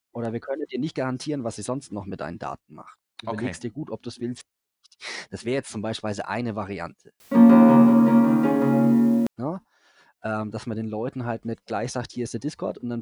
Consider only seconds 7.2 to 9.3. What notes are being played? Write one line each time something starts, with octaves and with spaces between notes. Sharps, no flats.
F3 A#3 C#4
D#2
C#3 A#3
C#3
A#3 C#4 F4
D#3
C#4 F4 G#4
C#3